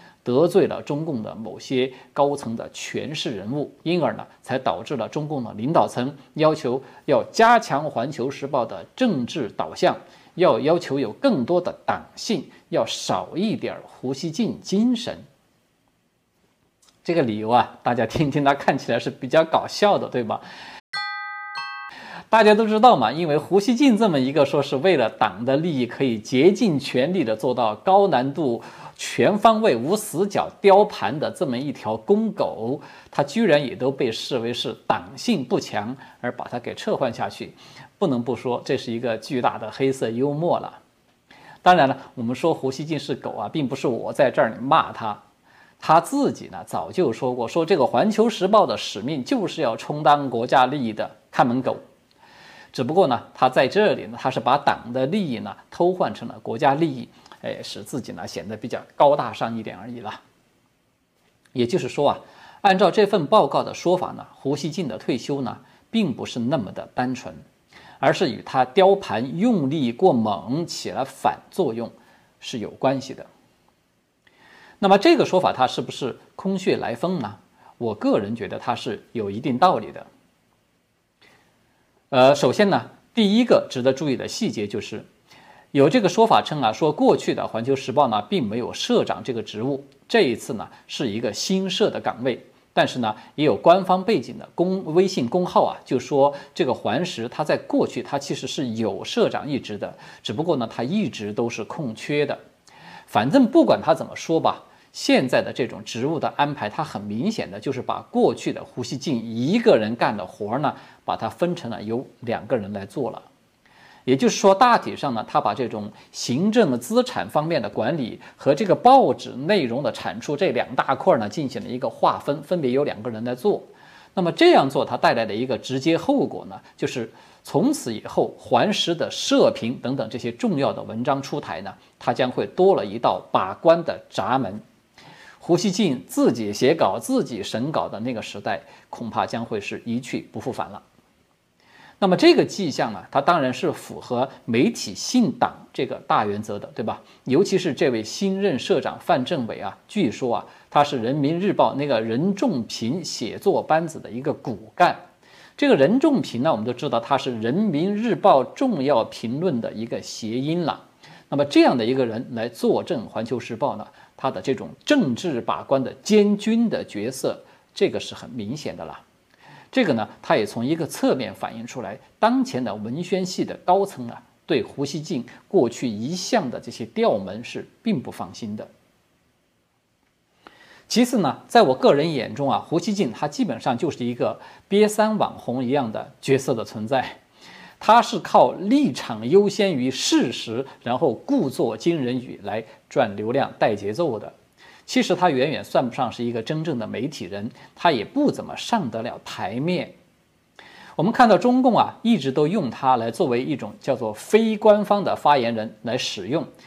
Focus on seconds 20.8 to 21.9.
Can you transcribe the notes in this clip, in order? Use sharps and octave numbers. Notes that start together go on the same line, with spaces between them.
G#5 D#6 G6 B6
A#5 C#6 G6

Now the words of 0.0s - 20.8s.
得罪了中共的某些高层的权势人物，因而呢，才导致了中共的领导层要求要加强《环球时报》的政治导向，要要求有更多的党性，要少一点胡锡进精神。这个理由啊，大家听听，他看起来是比较搞笑的，对吧？